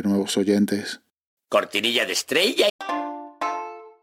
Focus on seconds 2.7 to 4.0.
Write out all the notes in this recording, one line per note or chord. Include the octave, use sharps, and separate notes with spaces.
G4
D4 F4
F4 A4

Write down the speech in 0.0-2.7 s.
nuevos oyentes. Cortinilla de estrella